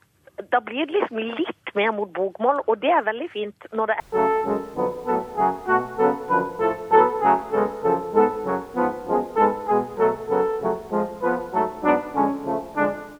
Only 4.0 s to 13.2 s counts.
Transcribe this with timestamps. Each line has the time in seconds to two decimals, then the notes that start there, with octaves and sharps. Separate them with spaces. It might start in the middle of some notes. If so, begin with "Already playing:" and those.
4.13 C#3 F#3 A3 A4
4.44 F#2 C#3 G#3
4.75 F2 D3 F#3 B3
5.06 A2 F#3 B3 A4
5.37 F#2 C#3 F#3 A3 G#4
5.67 B2 A3 F#4
5.98 C#3 F#3 B3 A4
6.29 F#2 D3 F3 B4
6.60 A2 F3 A3 A4
6.91 A2 F#3 B3 A4
7.21 C#3 F#3 A3 G#4
7.52 F#2 C#3 G#3 B3 A4
7.83 F#2 C#3 F3 A4
8.13 G#2 G#3 B3 A4
8.44 F#2 C#3 F#3
8.75 G#2 F3 B3
9.06 F#2 F3 G#3 B3
9.36 G#2 G#3 B3 A4
9.67 B2 G#3 B3 G#4
9.98 B2 F#3 A3 A4
10.29 F#2 C#3 F#3 B3 A4
10.60 F2 C#3 F#3 A3
10.91 F2 F3 G#3
11.22 F2 F3 B3 B4
11.52 G#2 F#3 A3 A4
11.83 G#2 F#3 B3 D4
12.14 F2 D3 G#3 C#4
12.44 C#3 F3 A3
12.75 F2 D3 G#3 D4